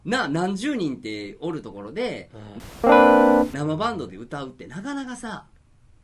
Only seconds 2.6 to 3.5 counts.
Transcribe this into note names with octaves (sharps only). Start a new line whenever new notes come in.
A#3 C4 D4 B4